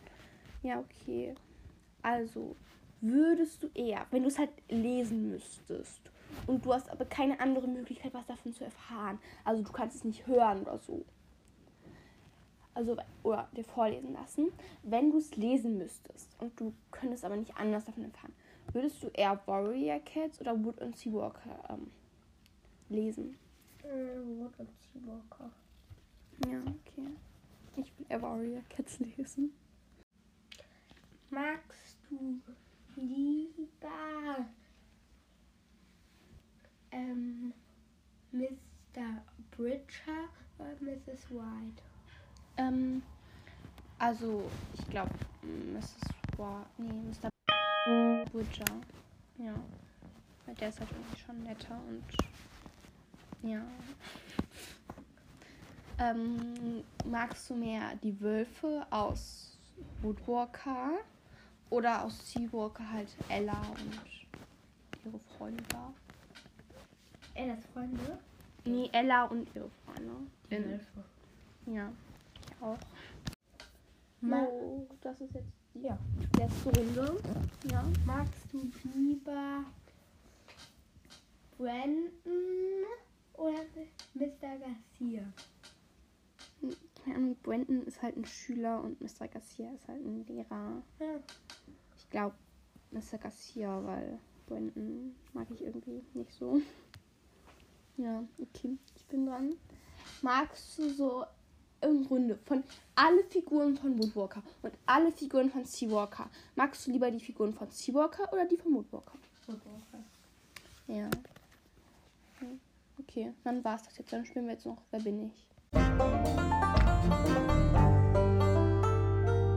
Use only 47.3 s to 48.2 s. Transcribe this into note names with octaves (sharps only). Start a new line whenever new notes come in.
D#5 G#5
A#3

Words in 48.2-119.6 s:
Bridger. Ja. Weil der ist halt irgendwie schon netter und ja. Ähm, magst du mehr die Wölfe aus Woodwalker oder aus Seawalker halt Ella und ihre Freunde da? Ellas Freunde? Nee, Ella und ihre Freunde. In- Wölfe. Ja, ich auch. Ma So, das ist jetzt die ja. letzte Runde. Ja. Magst du lieber Brandon oder Mr. Garcia? Keine Ahnung, Brandon ist halt ein Schüler und Mr. Garcia ist halt ein Lehrer. Ja. Ich glaube Mr. Garcia, weil Brandon mag ich irgendwie nicht so. Ja, okay, ich bin dran. Magst du so im Grunde von alle Figuren von Woodwalker und alle Figuren von Seawalker, magst du lieber die Figuren von Seawalker oder die von Woodwalker? Woodwalker. Ja. Okay, dann war's das jetzt. Dann spielen wir jetzt noch Wer bin ich?